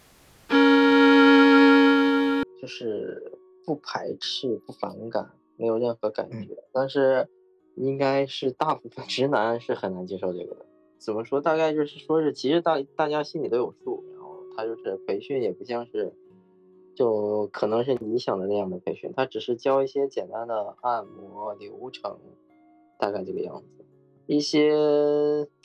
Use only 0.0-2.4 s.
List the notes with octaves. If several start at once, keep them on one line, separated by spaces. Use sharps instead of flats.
C#4 A#4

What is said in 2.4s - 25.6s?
就是不排斥、不反感，没有任何感觉。但是应该是大部分直男是很难接受这个的。怎么说？大概就是说是，其实大大家心里都有数，然后他就是培训也不像是。就可能是你想的那样的培训，他只是教一些简单的按摩流程，大概这个样子。一些